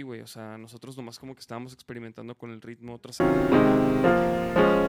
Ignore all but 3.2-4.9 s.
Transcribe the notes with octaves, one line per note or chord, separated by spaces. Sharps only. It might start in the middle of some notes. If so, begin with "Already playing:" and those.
Already playing: C3 D#3 F#3 C#4 F4
C3 D#3 G#3
F3 A#3 F4
F3 G#3 C#4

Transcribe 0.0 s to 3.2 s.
güey. O sea, nosotros nomás como que estábamos experimentando con el ritmo, otras